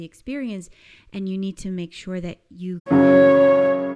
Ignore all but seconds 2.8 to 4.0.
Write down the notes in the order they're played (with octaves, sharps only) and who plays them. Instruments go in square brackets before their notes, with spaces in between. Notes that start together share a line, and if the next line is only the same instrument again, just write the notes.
[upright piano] F#2 C#3 F#3 [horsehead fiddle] C#5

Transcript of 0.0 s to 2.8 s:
the experience, and you need to make sure that you